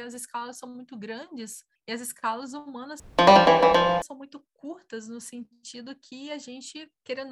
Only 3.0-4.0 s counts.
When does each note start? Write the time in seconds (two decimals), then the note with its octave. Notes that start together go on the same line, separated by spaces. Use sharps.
3.19 F3
3.27 G3
3.36 F3
3.47 E3
3.63 E3
3.74 F3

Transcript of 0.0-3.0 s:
as escalas são muito grandes e as escalas humanas